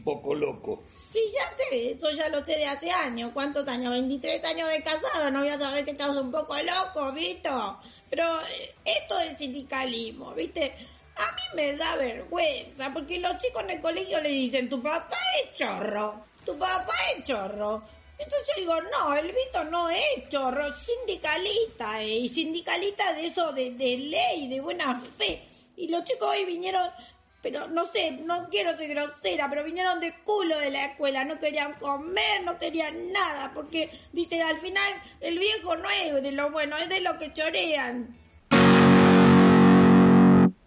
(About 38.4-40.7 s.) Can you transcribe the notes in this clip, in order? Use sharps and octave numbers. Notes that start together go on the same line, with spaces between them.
F#3 A#3 C#4